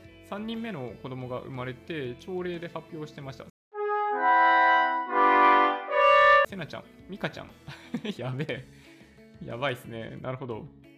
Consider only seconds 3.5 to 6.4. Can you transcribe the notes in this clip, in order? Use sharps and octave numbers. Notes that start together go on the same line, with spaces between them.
G#4
C4 E4 F#5 B5
B3 D4 F4 G4 B4
B4 C#5 D5